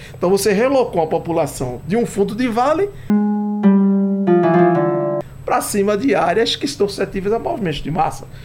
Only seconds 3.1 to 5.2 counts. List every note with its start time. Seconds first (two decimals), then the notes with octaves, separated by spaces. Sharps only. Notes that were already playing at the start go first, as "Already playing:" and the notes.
Already playing: G#3
3.63 G3
4.27 F3
4.43 E3
4.54 E3 F3
4.75 D3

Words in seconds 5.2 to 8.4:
para cima de áreas que estão suscetíveis a movimentos de massa.